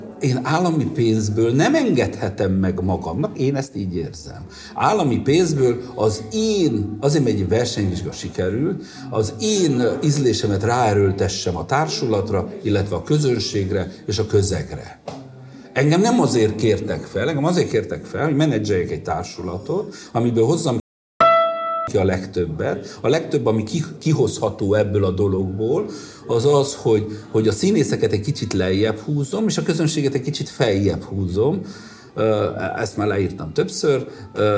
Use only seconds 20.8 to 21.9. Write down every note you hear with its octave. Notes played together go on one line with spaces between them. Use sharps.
E5